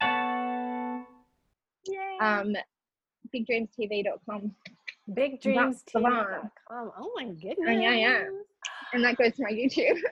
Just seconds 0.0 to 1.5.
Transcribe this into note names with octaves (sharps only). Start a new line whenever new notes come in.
B3 A4 C#5 F#5 A5